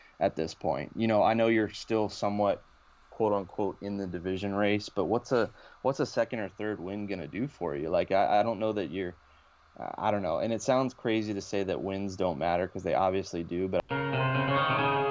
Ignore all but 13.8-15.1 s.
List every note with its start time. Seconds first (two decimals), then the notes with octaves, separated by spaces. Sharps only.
13.91 C#3 A#4
14.13 C3
14.20 C5
14.35 C#3
14.48 C#3 C#5
14.56 D#3
14.70 C3
14.78 C#3 G#4